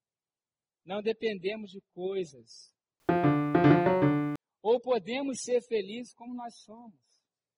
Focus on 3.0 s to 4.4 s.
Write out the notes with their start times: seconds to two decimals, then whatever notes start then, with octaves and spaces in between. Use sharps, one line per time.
3.09 F3
3.23 D3
3.55 F3
3.64 D3
3.70 F3
3.86 F#3
4.02 D3